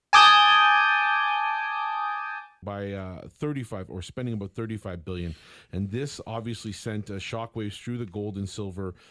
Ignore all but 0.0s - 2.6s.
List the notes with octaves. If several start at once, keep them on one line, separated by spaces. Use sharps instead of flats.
G#5 A5 D6 D#6 G6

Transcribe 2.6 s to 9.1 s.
by uh, 35 or spending about 35 billion. And this obviously sent uh, shockwaves through the gold and silver